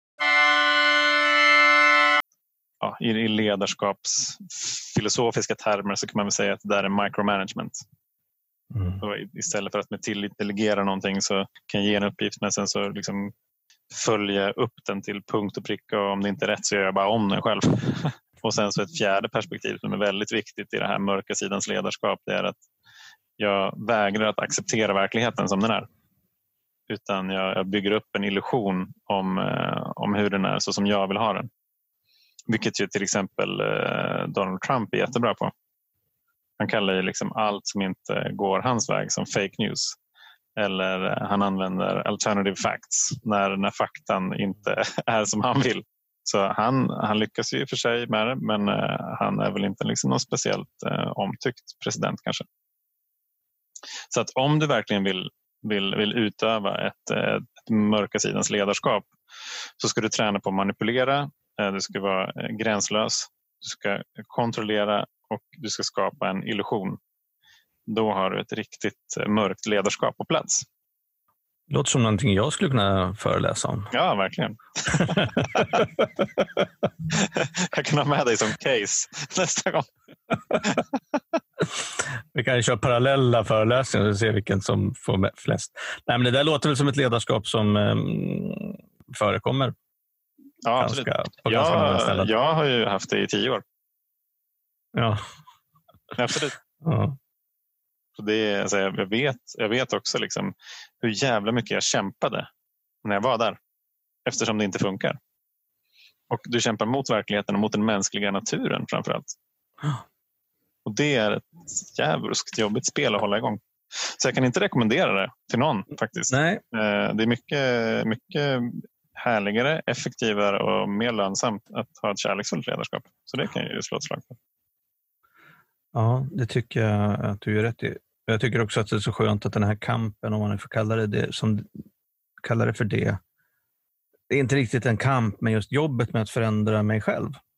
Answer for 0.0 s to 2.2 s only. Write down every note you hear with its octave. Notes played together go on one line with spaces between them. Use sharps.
D4 E5 F#5 C6